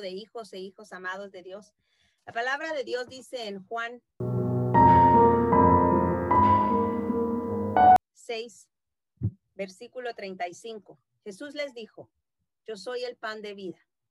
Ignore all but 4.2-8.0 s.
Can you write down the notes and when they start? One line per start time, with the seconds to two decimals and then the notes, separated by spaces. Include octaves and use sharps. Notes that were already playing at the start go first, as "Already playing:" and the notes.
Already playing: B1 B2 G#3
4.37 B2
4.74 F2 A#5
5.14 A#3
5.52 F2 B5
5.91 F3
6.31 G#2 B5
6.70 A#3
7.09 A#3
7.47 G#2
7.77 F#5